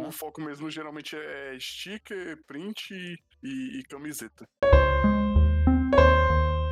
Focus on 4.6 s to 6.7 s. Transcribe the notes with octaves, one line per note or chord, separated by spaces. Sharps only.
C#5
C#2 C5
G#3
D#2
C4
C#5
D#2 C5
D#2